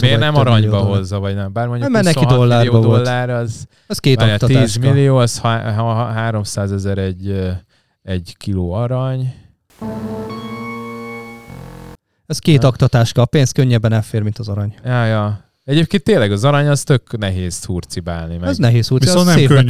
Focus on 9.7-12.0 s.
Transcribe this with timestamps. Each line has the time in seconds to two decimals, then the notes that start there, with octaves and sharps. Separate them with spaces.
9.81 C2 G#2 A3
10.30 A#2 C#6
11.48 F1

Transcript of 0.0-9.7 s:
Miért vagy nem aranyba hozza, vagy nem? Bár mondjuk Hát, mert neki 26 millió dollárba volt. dollár, az Az két várjál, 10 oktatáska. millió, az ha, ha, ha 300 ezer egy, ö, egy kiló arany.